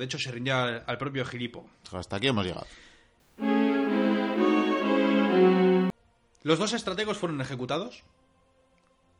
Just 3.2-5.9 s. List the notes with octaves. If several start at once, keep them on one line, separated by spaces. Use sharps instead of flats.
A3 C#4 G#4
G#3 C4 E4
A3 D#4 F#4 C#5
G#3 C#4 E4 C5
F#3 C4 F#4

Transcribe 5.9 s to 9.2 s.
Los dos estrategos fueron ejecutados